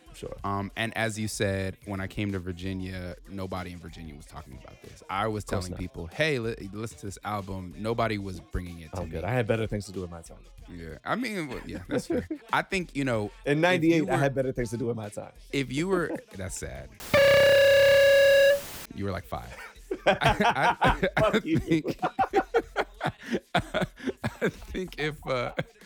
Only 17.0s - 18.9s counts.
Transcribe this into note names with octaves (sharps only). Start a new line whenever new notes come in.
C#5 D5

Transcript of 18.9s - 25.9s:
You were like five. I, I, I, think, I think if uh,